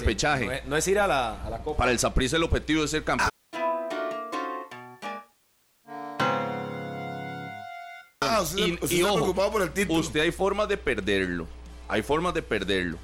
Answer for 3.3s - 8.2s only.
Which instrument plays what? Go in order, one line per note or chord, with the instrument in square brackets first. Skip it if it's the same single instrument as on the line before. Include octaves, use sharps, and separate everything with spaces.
[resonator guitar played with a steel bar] B3 C4 E4 F4
A3 A#3 D4 D#4 F4 F#4
A#3
C#4 D#4 F4 F#4 A4 C5
B2
G#3 A#3 D5 G#5
[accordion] D3 A#3
[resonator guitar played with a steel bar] G#2 [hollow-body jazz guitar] C#3 F3 B3 [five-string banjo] C4 [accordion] F5 F#5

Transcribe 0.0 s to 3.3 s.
repechaje. No es, no es ir a la, a la copa. Para el Saprissa el objetivo es ser campeón.